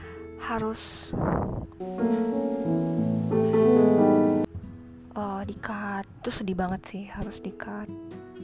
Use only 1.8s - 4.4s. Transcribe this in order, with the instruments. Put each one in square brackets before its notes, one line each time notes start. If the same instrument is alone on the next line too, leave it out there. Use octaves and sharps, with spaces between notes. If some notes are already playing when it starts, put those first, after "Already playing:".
Already playing: [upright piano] F#3
[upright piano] A3 [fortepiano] A#3
[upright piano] C#4
E3
A2
[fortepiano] A3 [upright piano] G4
[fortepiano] A3
[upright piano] B3
[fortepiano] G#3
[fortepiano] G3 [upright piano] D#4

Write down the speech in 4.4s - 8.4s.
uh, dikat itu sedih banget sih harus dikat